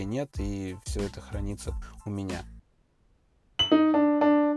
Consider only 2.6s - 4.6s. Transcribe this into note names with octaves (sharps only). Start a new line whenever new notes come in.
F#7
D#4
D4
D4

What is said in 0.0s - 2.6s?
нет, и все это хранится у меня.